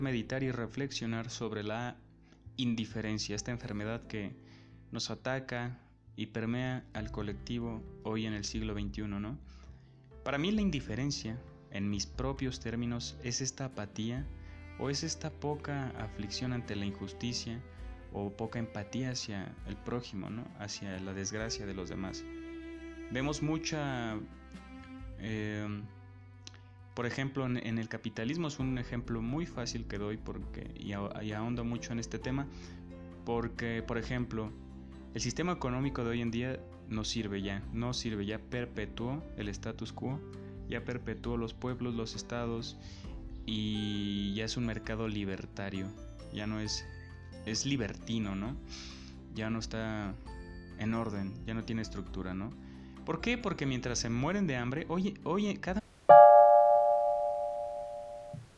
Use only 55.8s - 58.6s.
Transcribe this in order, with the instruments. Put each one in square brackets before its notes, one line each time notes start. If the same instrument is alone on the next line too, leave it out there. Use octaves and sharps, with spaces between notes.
[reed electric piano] D5 F5 G#5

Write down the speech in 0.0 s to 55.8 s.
meditar y reflexionar sobre la indiferencia, esta enfermedad que nos ataca y permea al colectivo hoy en el siglo XXI, ¿no? Para mí la indiferencia, en mis propios términos, es esta apatía o es esta poca aflicción ante la injusticia o poca empatía hacia el prójimo, ¿no? Hacia la desgracia de los demás. Vemos mucha... Eh, por ejemplo, en, el capitalismo es un ejemplo muy fácil que doy porque, y, y ahondo mucho en este tema, porque, por ejemplo, el sistema económico de hoy en día no sirve ya, no sirve, ya perpetuó el status quo, ya perpetuó los pueblos, los estados y ya es un mercado libertario, ya no es, es libertino, ¿no? Ya no está en orden, ya no tiene estructura, ¿no? ¿Por qué? Porque mientras se mueren de hambre, oye, oye, cada